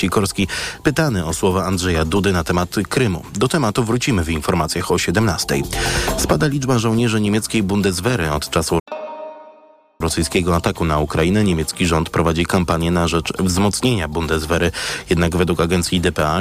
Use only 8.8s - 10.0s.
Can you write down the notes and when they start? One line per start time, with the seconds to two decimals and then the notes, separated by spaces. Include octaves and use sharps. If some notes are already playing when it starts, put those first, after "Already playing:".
8.87 D4 D#4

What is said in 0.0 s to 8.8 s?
Sikorski, pytany o słowa Andrzeja Dudy na temat Krymu. Do tematu wrócimy w informacjach o 17. Spada liczba żołnierzy niemieckiej Bundeswehry od czasu